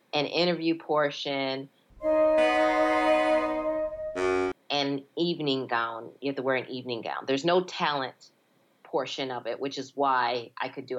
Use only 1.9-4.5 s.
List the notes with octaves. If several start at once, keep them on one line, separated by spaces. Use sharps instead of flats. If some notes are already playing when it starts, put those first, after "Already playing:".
D#4 C#5 D#5 C6
B3
F#2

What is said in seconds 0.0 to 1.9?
an interview portion,